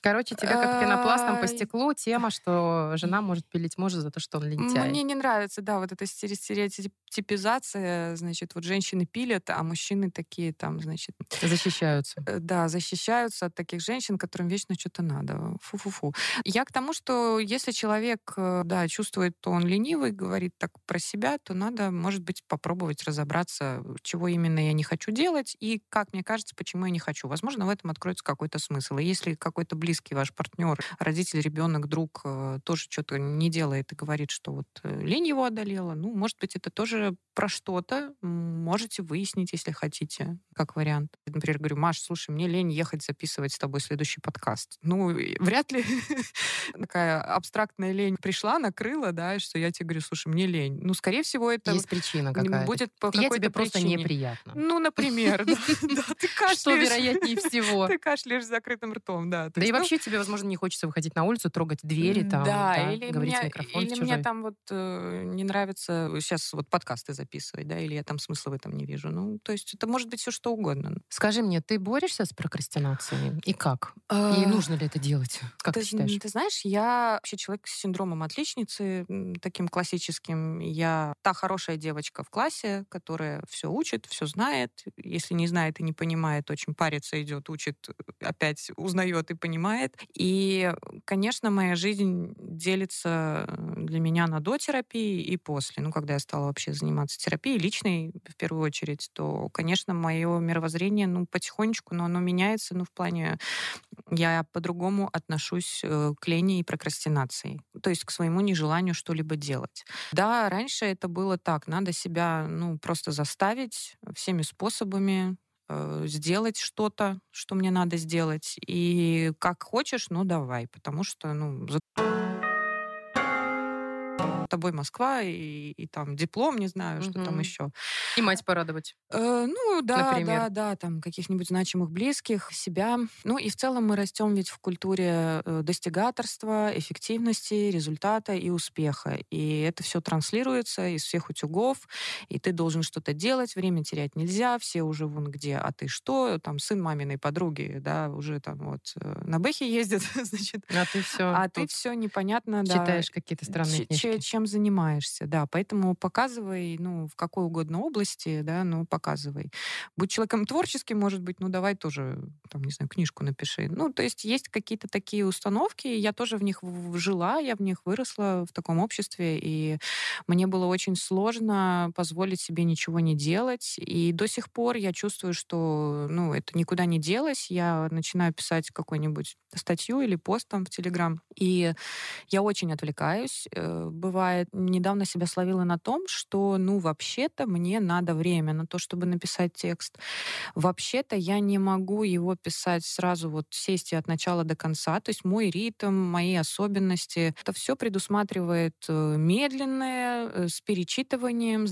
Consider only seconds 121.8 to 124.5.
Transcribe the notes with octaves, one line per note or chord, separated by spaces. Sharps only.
F#3 A3 B4
D#5
C4 G#4 C#5 D5 F5 F#5
D#3 F#3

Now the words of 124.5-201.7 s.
тобой Москва, и, и там диплом, не знаю, что там еще. И мать порадовать. Э, ну, да, Например? да, да, там каких-нибудь значимых близких, себя. Ну и в целом мы растем ведь в культуре э, достигаторства, эффективности, результата и успеха. И это все транслируется из всех утюгов, и ты должен что-то делать, время терять нельзя, все уже вон где, а ты что? Там сын маминой подруги, да, уже там вот э, на Бэхе ездит, значит, А ты все а ты все непонятно, да, читаешь какие-то странные книжки. че- чем занимаешься, да. Поэтому показывай, ну, в какой угодно области, да, ну, показывай. Будь человеком творческим, может быть, ну, давай тоже, там, не знаю, книжку напиши. Ну, то есть есть какие-то такие установки, я тоже в них жила, я в них выросла в таком обществе, и мне было очень сложно позволить себе ничего не делать. И до сих пор я чувствую, что, ну, это никуда не делось. Я начинаю писать какую-нибудь статью или пост там в Телеграм, и я очень отвлекаюсь. э, Бывает, недавно себя словила на том, что, ну, вообще-то мне надо время на то, чтобы написать текст. Вообще-то я не могу его писать сразу вот сесть и от начала до конца. То есть мой ритм, мои особенности, это все предусматривает э, медленное, э, с перечитыванием, с